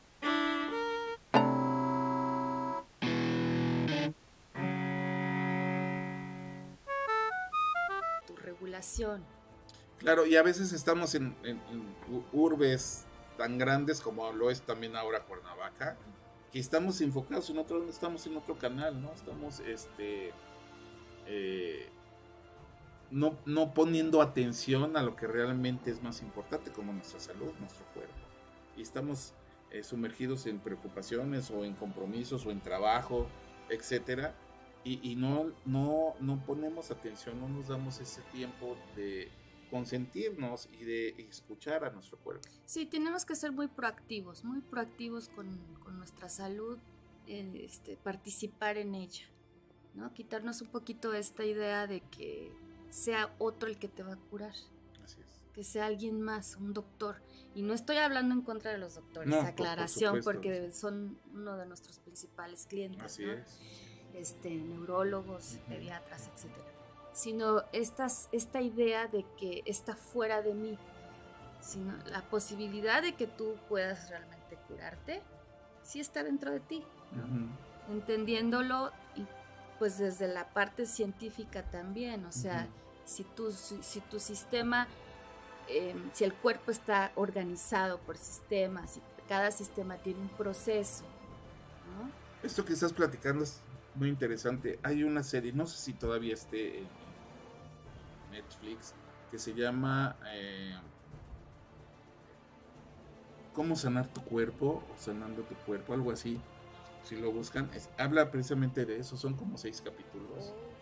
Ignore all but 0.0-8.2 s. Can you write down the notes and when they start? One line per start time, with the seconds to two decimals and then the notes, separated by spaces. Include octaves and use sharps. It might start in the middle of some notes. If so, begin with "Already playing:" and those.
0.23 D4 E4
0.70 A#4
1.34 C3 F#3 A3 D4 E4 A#5
3.03 B2 E3
3.88 D#3 D4
4.55 C#3 F#3
6.88 C#5
7.08 A4
7.30 F#5
7.53 D#6
7.75 F5
7.89 G4
8.02 E5